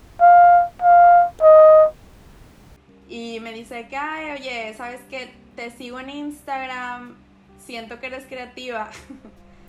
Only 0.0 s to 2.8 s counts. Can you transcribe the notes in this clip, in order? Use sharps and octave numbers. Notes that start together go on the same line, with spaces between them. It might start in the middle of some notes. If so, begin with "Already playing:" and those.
F5
F5
D#5